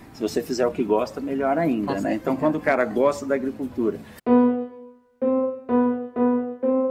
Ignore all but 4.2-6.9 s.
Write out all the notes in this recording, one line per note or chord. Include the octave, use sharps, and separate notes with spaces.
B3
C4
B3
B3
C4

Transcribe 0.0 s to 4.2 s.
Se você fizer o que gosta, melhor ainda. Né? Então, quando o cara gosta da agricultura,